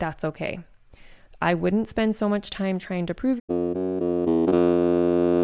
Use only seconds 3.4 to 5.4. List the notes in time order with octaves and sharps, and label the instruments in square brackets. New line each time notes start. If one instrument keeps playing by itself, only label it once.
[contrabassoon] F2
F#2
F2
E2
F#2
F2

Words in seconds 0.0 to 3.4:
that's okay. I wouldn't spend so much time trying to prove